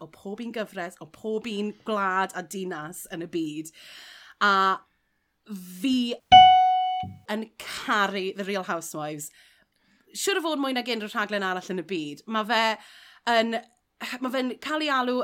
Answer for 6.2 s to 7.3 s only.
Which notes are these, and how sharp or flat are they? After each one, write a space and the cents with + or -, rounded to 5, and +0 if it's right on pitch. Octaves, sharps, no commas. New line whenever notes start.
F#5 +5